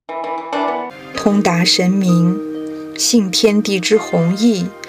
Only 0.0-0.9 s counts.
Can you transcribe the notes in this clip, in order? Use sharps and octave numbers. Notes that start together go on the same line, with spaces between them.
E3
E3
E3
E3 D4
B3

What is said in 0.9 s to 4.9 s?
通达神明，信天地之弘毅，